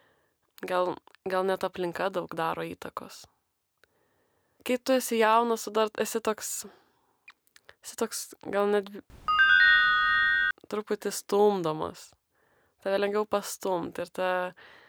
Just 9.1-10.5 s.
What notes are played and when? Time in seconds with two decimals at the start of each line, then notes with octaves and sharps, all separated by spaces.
9.28 D#6
9.39 G6
9.49 F#6
9.60 A#6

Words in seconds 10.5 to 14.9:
truputį stumdomas. Tave lengviau pastumti ir, ta,